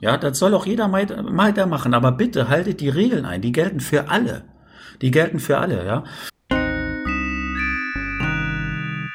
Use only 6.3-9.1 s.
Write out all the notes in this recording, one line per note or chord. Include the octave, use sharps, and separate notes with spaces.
A1 D#2 C4 D#4 F#6 A#6 C#7
C2 G3 D4 D#6 B6 E7
G#6 A6 D7
G1 C#4
C2 D#3 F#6 F7